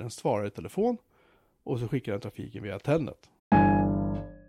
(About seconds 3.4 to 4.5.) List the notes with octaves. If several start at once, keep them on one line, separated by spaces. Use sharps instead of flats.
G1 G2 E3 G#5